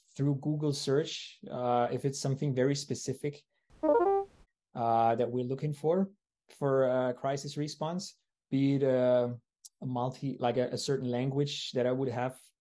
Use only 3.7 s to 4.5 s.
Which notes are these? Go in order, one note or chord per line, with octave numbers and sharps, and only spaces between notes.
D#4
D4
A#4
F4
G4